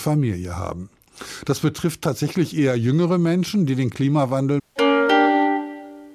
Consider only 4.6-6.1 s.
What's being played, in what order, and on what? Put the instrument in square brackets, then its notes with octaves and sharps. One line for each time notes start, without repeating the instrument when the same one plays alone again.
[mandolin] A#3 [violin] C#4
[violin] D4 [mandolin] G4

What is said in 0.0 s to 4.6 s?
Familie haben. Das betrifft tatsächlich eher jüngere Menschen, die den Klimawandel